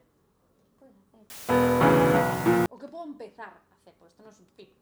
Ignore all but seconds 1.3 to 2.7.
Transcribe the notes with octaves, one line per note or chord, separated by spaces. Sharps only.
E1 B3
D2 C#3 E3
B1
A#2 F3